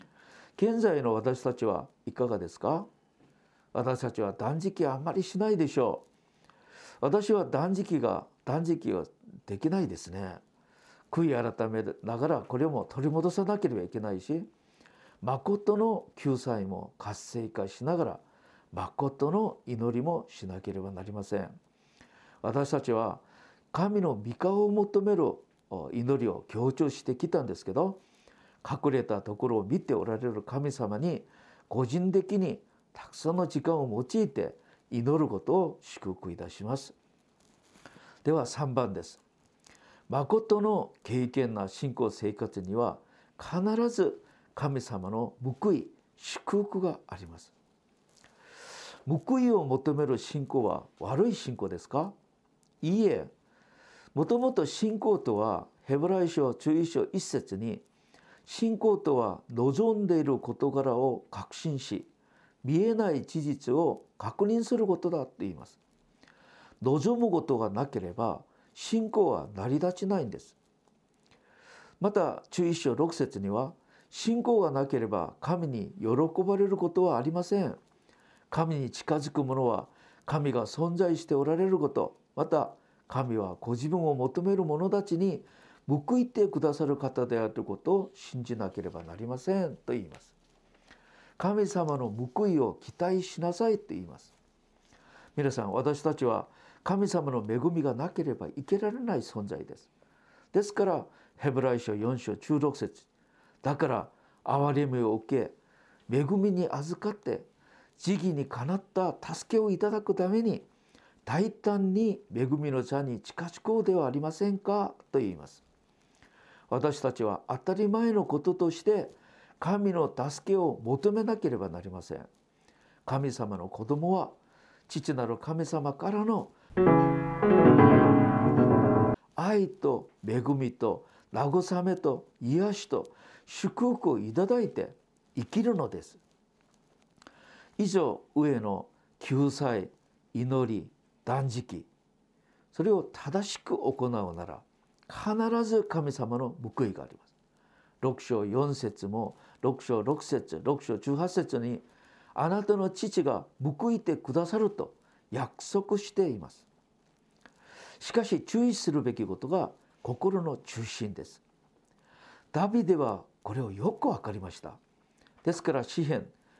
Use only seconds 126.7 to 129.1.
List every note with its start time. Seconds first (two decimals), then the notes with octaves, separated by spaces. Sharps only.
126.77 F#3
126.86 C#3 E3
127.42 G#3
127.50 F#3
127.58 E3
127.65 B2 D3
127.78 A2 C#3
127.91 G#2 B2
128.04 A2 C#3
128.44 B2 D3
128.57 G#2 B2
128.70 F#2 A2
128.83 G#2
128.95 A2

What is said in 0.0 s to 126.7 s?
現在の私たちはいかがですか？私たちは断食あんまりしないでしょう。私は断食が断食はできないですね。悔い改めながらこれも取り戻さなければいけないし誠の救済も活性化しながら誠の祈りもしなければなりません。私たちは神の御顔を求める祈りを強調してきたんですけど隠れたところを見ておられる神様に個人的にたくさんの時間を用いて祈ることを祝福いたします。では3番です。誠の経験な信仰生活には必ず神様の報い祝福があります。報いを求める信仰は悪い信仰ですか？いいえ。もともと信仰とはヘブライ書注意書一節に信仰とは望んでいる事柄を確信し見えない事実を確認することだと言います。望むことがなければ信仰は成り立ちないんです。また注意書6節には 信仰がなければ神に喜ばれることはありません。神に近づく者は神が存在しておられること。また神はご自分を求める者たちに報いてくださる方であることを信じなければなりません。と言います。神様の報いを期待しなさいと言います。皆さん私たちは神様の恵みがなければ生きられない存在です。ですから ヘブライ書4章16節。だから憐れみを受け恵みに預かって時期にかなった助けをいただくために大胆に恵みの座に近づこうではありませんかと言います。私たちは当たり前のこととして神の助けを求めなければなりません。神様の子供は父なる神様からの